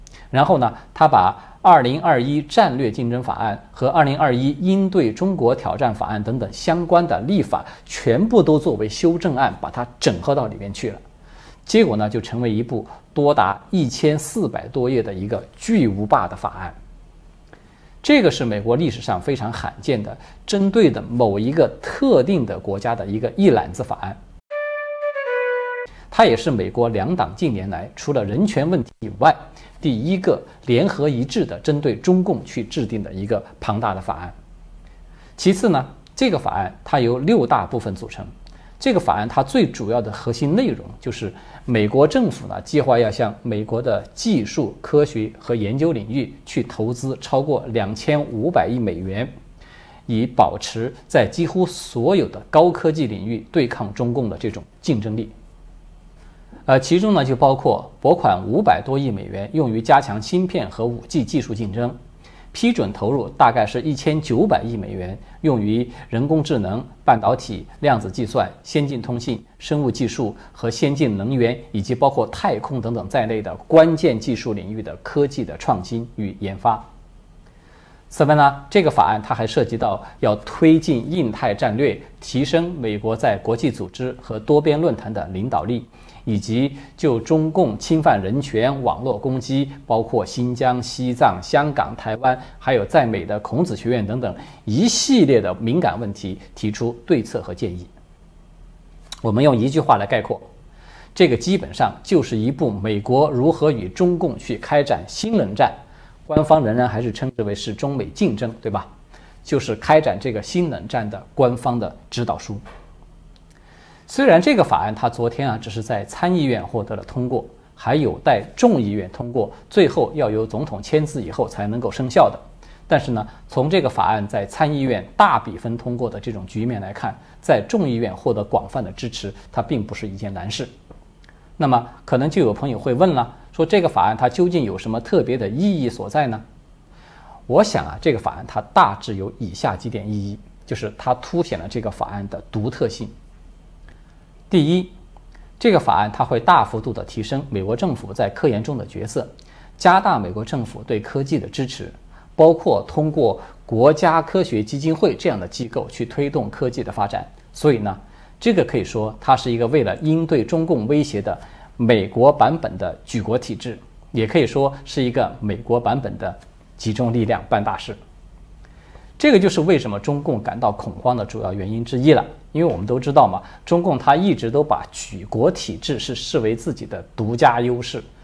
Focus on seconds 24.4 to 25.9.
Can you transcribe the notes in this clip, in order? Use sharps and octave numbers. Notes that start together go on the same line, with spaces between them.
D5
D5
C#5
B4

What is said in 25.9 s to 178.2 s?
它也是美国两党近年来除了人权问题以外，第一个联合一致的针对中共去制定的一个庞大的法案。其次呢，这个法案它由六大部分组成。这个法案它最主要的核心内容就是，美国政府呢计划要向美国的技术、科学和研究领域去投资超过两千五百亿美元，以保持在几乎所有的高科技领域对抗中共的这种竞争力。呃，其中呢就包括拨款五百多亿美元用于加强芯片和五 G 技术竞争。批准投入大概是一千九百亿美元，用于人工智能、半导体、量子计算、先进通信、生物技术和先进能源，以及包括太空等等在内的关键技术领域的科技的创新与研发。此外呢，这个法案它还涉及到要推进印太战略，提升美国在国际组织和多边论坛的领导力。以及就中共侵犯人权、网络攻击，包括新疆、西藏、香港、台湾，还有在美的孔子学院等等一系列的敏感问题，提出对策和建议。我们用一句话来概括，这个基本上就是一部美国如何与中共去开展新冷战，官方仍然还是称之为是中美竞争，对吧？就是开展这个新冷战的官方的指导书。虽然这个法案它昨天啊只是在参议院获得了通过，还有待众议院通过，最后要由总统签字以后才能够生效的。但是呢，从这个法案在参议院大比分通过的这种局面来看，在众议院获得广泛的支持，它并不是一件难事。那么，可能就有朋友会问了，说这个法案它究竟有什么特别的意义所在呢？我想啊，这个法案它大致有以下几点意义，就是它凸显了这个法案的独特性。第一，这个法案它会大幅度的提升美国政府在科研中的角色，加大美国政府对科技的支持，包括通过国家科学基金会这样的机构去推动科技的发展。所以呢，这个可以说它是一个为了应对中共威胁的美国版本的举国体制，也可以说是一个美国版本的集中力量办大事。这个就是为什么中共感到恐慌的主要原因之一了。因为我们都知道嘛，中共他一直都把举国体制是视为自己的独家优势，